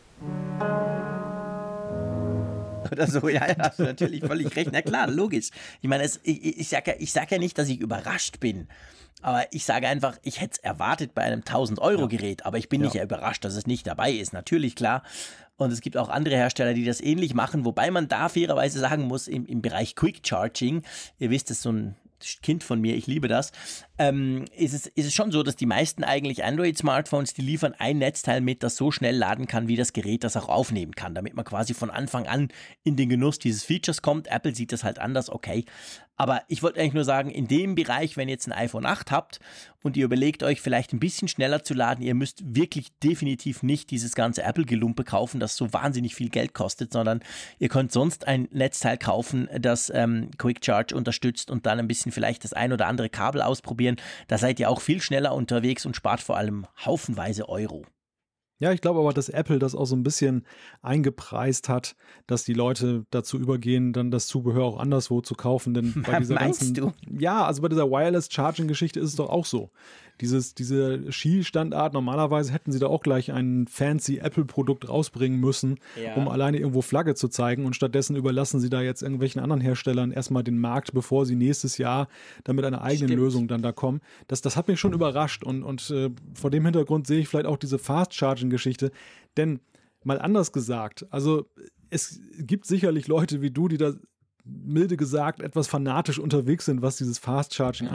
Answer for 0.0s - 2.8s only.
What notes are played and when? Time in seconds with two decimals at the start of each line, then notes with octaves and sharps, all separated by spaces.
0.20 D3 F#3
0.60 G#3
1.86 E2 G#2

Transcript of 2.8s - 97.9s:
oder so. Ja, ja, hast du natürlich völlig recht. Na klar, logisch. Ich meine, es, ich, ich sage ja, ich sag ja nicht, dass ich überrascht bin. Aber ich sage einfach, ich hätte es erwartet bei einem 1000 Euro Gerät, aber ich bin ja. nicht überrascht, dass es nicht dabei ist. Natürlich klar. Und es gibt auch andere Hersteller, die das ähnlich machen, wobei man da fairerweise sagen muss, im, im Bereich Quick Charging, ihr wisst, das ist so ein Kind von mir, ich liebe das, ähm, ist, es, ist es schon so, dass die meisten eigentlich Android-Smartphones, die liefern ein Netzteil mit, das so schnell laden kann, wie das Gerät das auch aufnehmen kann, damit man quasi von Anfang an in den Genuss dieses Features kommt. Apple sieht das halt anders, okay. Aber ich wollte eigentlich nur sagen, in dem Bereich, wenn ihr jetzt ein iPhone 8 habt und ihr überlegt euch vielleicht ein bisschen schneller zu laden, ihr müsst wirklich definitiv nicht dieses ganze Apple-Gelumpe kaufen, das so wahnsinnig viel Geld kostet, sondern ihr könnt sonst ein Netzteil kaufen, das ähm, Quick Charge unterstützt und dann ein bisschen vielleicht das ein oder andere Kabel ausprobieren. Da seid ihr auch viel schneller unterwegs und spart vor allem haufenweise Euro. Ja, ich glaube aber, dass Apple das auch so ein bisschen eingepreist hat, dass die Leute dazu übergehen, dann das Zubehör auch anderswo zu kaufen. Denn bei dieser Meinst ganzen, du? Ja, also bei dieser Wireless Charging Geschichte ist es doch auch so. Dieses, diese Ski-Standard, normalerweise hätten sie da auch gleich ein fancy Apple-Produkt rausbringen müssen, ja. um alleine irgendwo Flagge zu zeigen. Und stattdessen überlassen sie da jetzt irgendwelchen anderen Herstellern erstmal den Markt, bevor sie nächstes Jahr dann mit einer eigenen Stimmt. Lösung dann da kommen. Das, das hat mich schon überrascht. Und, und äh, vor dem Hintergrund sehe ich vielleicht auch diese Fast Charging Geschichte. Denn mal anders gesagt, also es gibt sicherlich Leute wie du, die da milde gesagt etwas fanatisch unterwegs sind, was dieses Fast Charging mhm.